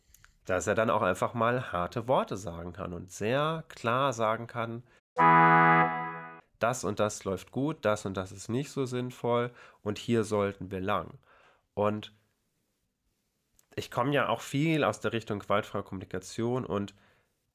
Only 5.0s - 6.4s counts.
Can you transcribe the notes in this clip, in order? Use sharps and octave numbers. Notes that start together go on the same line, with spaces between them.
E3 B3 E4 G#4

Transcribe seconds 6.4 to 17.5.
das und das läuft gut, das und das ist nicht so sinnvoll und hier sollten wir lang. Und ich komme ja auch viel aus der Richtung gewaltfreie Kommunikation und